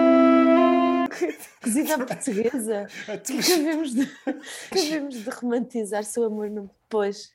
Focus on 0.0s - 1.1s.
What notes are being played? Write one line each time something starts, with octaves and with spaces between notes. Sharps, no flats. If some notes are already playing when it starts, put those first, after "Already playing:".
Already playing: C4 E4
F4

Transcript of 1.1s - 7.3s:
Cozida à portuguesa. Que acabemos de, acabemos de romantizar seu amor no depois.